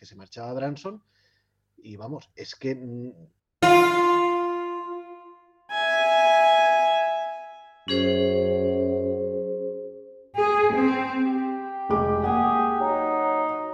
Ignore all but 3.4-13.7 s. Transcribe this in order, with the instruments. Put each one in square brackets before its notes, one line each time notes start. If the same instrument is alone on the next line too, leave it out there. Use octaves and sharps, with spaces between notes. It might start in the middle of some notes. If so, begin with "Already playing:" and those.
[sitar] F4
[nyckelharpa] E5 G#5
[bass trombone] F#2 [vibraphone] C#4 G#4 C5
[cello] G#4
C4
[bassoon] G4
[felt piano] F1 G#3 D6
[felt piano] A#3 F#5 [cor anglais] G#4
[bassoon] F#3 [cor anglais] D#4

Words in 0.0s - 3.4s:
que se marchaba Branson. Y vamos, es que mm,